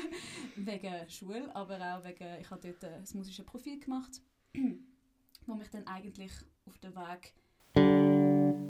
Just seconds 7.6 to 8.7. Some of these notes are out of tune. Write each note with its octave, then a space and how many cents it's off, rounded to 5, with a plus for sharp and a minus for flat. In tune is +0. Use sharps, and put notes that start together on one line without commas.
D3 -25 G3 -45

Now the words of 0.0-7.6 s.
weil wegen Schule, aber auch wegen, ich habe dort äh, das musische Profil gemacht, wo mich dann eigentlich auf den Weg